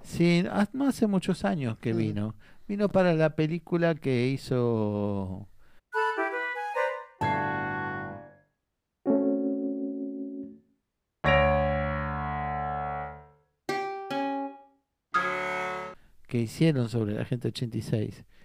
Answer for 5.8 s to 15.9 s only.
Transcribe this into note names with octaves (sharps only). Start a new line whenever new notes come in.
A4 A5 B5 F#6
E4 G4
B4
G#5
B4 C5 D5 A#5
G1 A2 B3 F#4 E5 A5 G#6 C7
A3 C4 C#4 F#4
D2 C#5 A#6 D7 F7
G4
C#4
D2 F#3 D#6 F6 G#6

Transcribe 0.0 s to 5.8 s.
Sí, no hace muchos años que Mm. vino. Vino para la película que hizo,